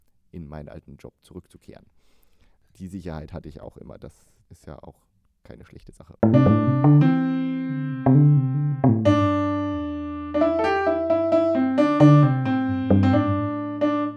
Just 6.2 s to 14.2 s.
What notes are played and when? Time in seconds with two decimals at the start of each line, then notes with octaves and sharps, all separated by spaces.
6.23 A2
6.33 C3 D4
6.46 G2
6.50 A2
6.67 C3
6.84 D3
7.01 E3 C4
7.69 D3
7.92 C3
8.06 C3
8.15 D3
8.37 C3
8.54 D3
8.72 C3
8.84 C3
8.89 A2
9.05 G2 D4
9.13 A2
9.20 G2
9.73 E2
10.34 D4
10.41 E4
10.59 A4
10.64 G4
10.86 E4
11.09 G2 E4
11.32 E4
11.55 C4
11.77 D3 D4
12.00 D3 D4
12.22 C3 C4
12.45 A2 C4
12.68 G2
12.83 A2
12.90 G2
13.03 C4
13.13 A2 D4
13.27 G2
13.39 A2
13.81 D4